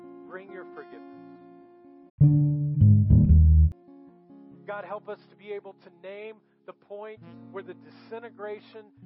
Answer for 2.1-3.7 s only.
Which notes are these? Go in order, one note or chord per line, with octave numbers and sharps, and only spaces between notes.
D3 D4
G#2
D1 D#2 G3
D#2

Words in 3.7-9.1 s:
God, help us to be able to name the point where the disintegration